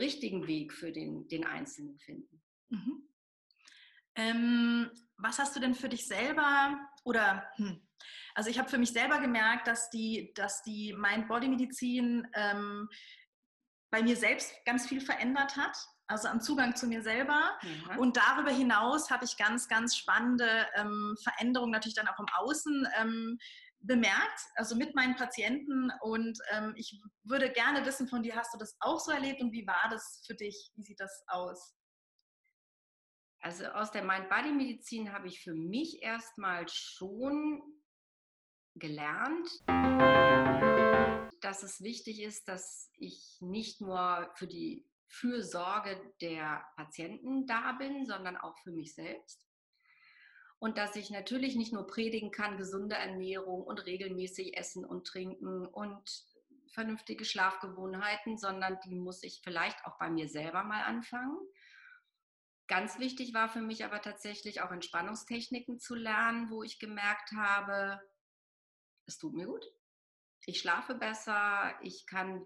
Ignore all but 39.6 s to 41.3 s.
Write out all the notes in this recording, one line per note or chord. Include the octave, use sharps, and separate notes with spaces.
F2
C4
D2 C5
D2
C3
D2
A3 C5
A3
D#2